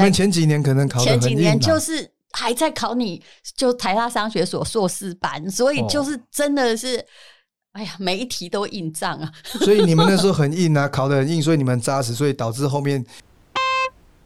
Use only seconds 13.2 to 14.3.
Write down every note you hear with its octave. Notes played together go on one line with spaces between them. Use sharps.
C5